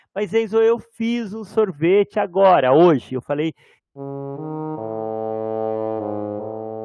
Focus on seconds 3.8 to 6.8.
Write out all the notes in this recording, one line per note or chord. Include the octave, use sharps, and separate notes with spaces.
C#3
D#3
A2
G#2
A2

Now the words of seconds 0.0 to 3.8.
Mas Enzo, eu fiz um sorvete agora, hoje. Eu falei,